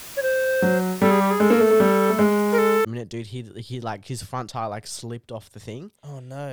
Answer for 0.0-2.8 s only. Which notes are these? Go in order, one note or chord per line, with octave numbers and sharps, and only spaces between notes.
C#5
C5
F#3
G3 A4
G#4
G4
G#4
G#3 A4
A#3
A3
A3
G3
A3
G#3
A#4
A4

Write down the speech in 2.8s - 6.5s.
minute, dude, he he like his front tire like slipped off the thing, Oh, no.